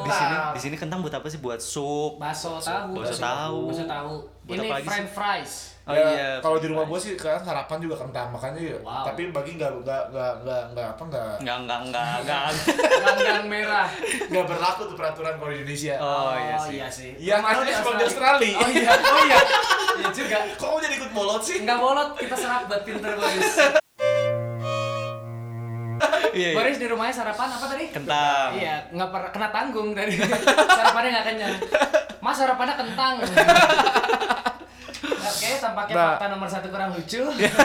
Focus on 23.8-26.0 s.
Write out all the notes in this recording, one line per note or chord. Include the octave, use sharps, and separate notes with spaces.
A#2 C5 D5
C#5 D#5
A#2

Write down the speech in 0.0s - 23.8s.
Di sini di sini kentang buat apa sih? Buat sup. Bakso tahu. Bakso tahu. Bakso tahu. Buat Ini apa lagi sih? french fries. Oh Ya, iya. Kalau di rumah gua sih kan sarapan juga kentang makanya ya. Wow. Tapi bagi nggak nggak nggak nggak nggak apa nggak Enggak enggak enggak enggak. Kandang merah. nggak berlaku tuh peraturan kalau di Indonesia. Oh iya sih. iya sih. Iya, Kemarin karena cuma di Australia. Oh iya. Oh iya. Iya juga. Kok kamu jadi ikut bolot sih? Enggak bolot, kita serap buat pinter Boris.